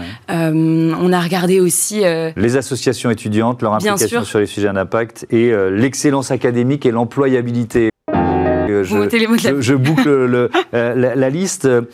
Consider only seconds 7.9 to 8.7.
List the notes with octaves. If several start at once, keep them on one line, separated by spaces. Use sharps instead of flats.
D#4
F2 D#3 F4
F#4
D#3 D#5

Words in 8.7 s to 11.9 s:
Euh, je, boucle le, euh, la, liste.